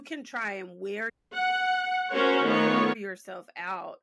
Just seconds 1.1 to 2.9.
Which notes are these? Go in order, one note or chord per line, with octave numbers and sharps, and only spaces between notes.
F#5
C#4 F#4 A#4 C5 C#5
D#3 A3 B3 F4 C#5